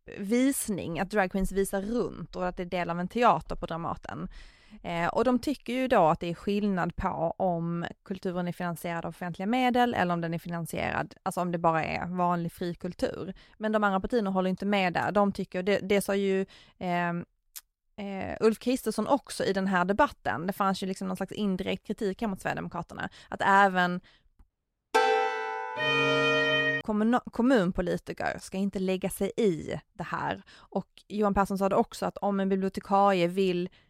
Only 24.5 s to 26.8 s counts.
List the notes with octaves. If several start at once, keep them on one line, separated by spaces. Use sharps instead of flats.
A4 B4 G5
C#3 A#4 D#5 A#6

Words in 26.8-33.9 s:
kommunpolitiker ska inte lägga sig i det här. Och Johan Persson sa det också att om en bibliotekarie vill